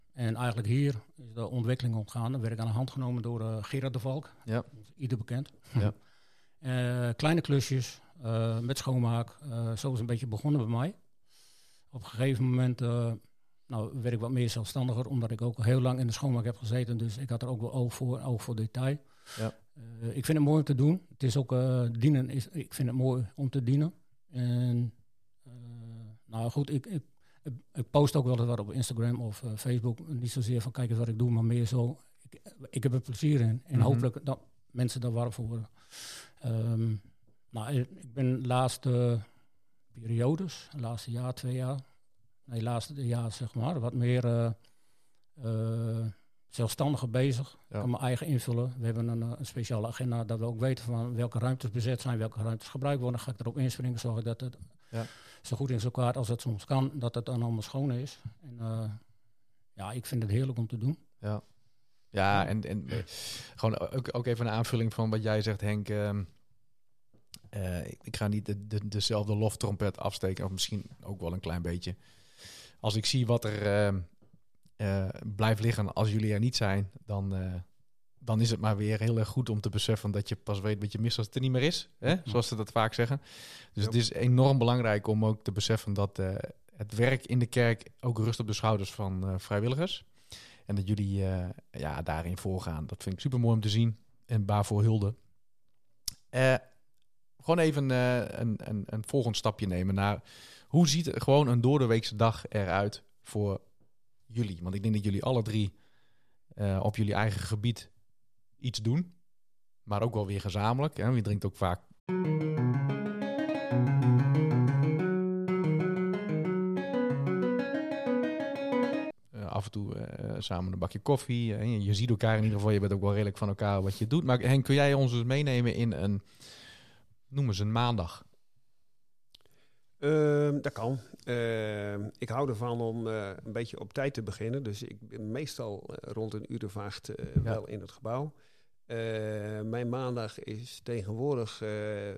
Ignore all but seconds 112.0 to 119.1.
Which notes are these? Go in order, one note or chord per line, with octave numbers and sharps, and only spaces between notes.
F#3
D#3
D#3
B2
C#3
G#3
G#3
C#4
D#4
D#4
C#4
B2
C#3
B2
C#3
D#3
B2
C#3
D#3
F#3
F#3
D#3
F#3
F#3
G#3
D#3
F#3
C#4
B3
C#3
F#3
B3
C#4
D#4
C#4
B3
D#4
C#4
C#4
B3
C#4
D#4